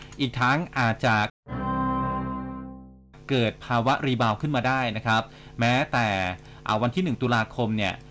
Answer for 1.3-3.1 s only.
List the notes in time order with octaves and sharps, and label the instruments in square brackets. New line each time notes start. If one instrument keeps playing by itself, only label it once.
[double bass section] C2 E3 C4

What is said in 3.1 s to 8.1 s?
เกิดภาวะรีบาวด์ขึ้นมาได้นะครับแม้แต่ อ่าวันที่ 1 ตุลาคมเนี่ย